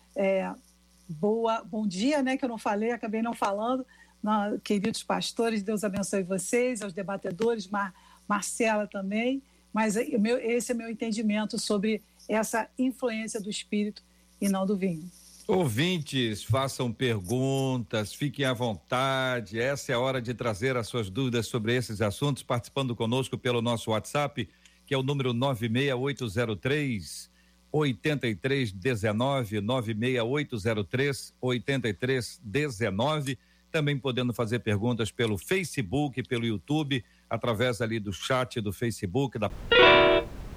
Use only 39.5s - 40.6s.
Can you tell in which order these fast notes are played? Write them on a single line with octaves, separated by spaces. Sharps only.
A#4 B4 F#4 E4 D5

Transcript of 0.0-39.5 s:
é, boa, bom dia, né? Que eu não falei, acabei não falando. Na, queridos pastores, Deus abençoe vocês, aos debatedores, Mar, Marcela também. Mas meu, esse é meu entendimento sobre essa influência do espírito e não do vinho. Ouvintes, façam perguntas, fiquem à vontade. Essa é a hora de trazer as suas dúvidas sobre esses assuntos, participando conosco pelo nosso WhatsApp, que é o número 96803 8319 96803 8319. Também podendo fazer perguntas pelo Facebook, pelo YouTube, através ali do chat do Facebook, da